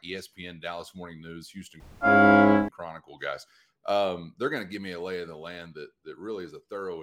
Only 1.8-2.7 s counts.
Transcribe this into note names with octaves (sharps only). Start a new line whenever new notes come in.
G#2 C#4 E4 F5